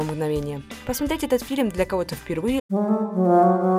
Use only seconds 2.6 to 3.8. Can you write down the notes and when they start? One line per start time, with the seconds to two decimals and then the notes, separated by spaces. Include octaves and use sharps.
2.70 G3
2.77 G#3
2.88 A3
3.13 F#3
3.26 F3
3.43 F#3
3.60 F#3